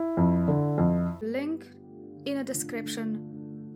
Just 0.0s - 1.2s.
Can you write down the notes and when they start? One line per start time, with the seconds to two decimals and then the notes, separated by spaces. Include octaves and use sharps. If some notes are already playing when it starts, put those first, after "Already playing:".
Already playing: E4
0.17 F2
0.48 D3
0.78 F2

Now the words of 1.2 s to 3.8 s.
link in the description